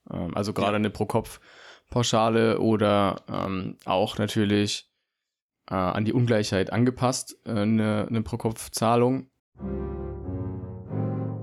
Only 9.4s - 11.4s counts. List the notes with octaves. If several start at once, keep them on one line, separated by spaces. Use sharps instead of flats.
G#1 C#2 G2 F3 G3
B1 F#2 A2
A2 D#3 F#3 G3 C4